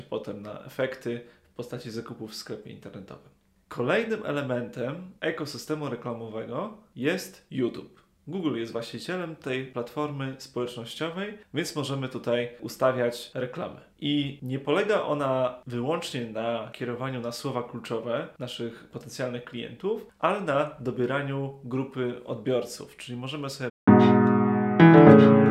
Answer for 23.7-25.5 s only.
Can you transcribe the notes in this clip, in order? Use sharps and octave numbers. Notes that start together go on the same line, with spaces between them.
G#2 B2
E3
D3
A2 C#3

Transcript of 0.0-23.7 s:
potem na efekty w postaci zakupów w sklepie internetowym. Kolejnym elementem ekosystemu reklamowego jest YouTube. Google jest właścicielem tej platformy społecznościowej, więc możemy tutaj ustawiać reklamy. I nie polega ona wyłącznie na kierowaniu na słowa kluczowe naszych potencjalnych klientów, ale na dobieraniu grupy odbiorców. Czyli możemy sobie